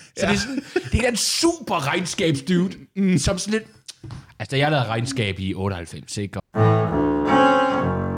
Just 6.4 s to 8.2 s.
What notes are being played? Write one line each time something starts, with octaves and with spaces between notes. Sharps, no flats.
A2 E3
D2
C4 C#4
F#1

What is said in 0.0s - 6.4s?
Så ja. det er sådan, det er en super regnskabsdude, mm. som sådan lidt, altså jeg lavede regnskab i 98, ikke?